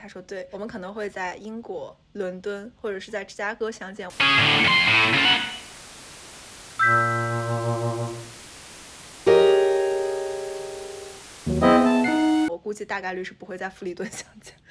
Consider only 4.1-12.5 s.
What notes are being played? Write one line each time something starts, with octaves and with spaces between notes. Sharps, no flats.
C#4 G#4
A2 D3
F2 C6
A2
C#3 F4
A#3 F#5
A#2 E6 G6 B6
G4 G#4 A#4 C#5 D#5
D#2 F#3
B3 C4 E4 G#4 D#5 E5
A5
D#4 F#5 C7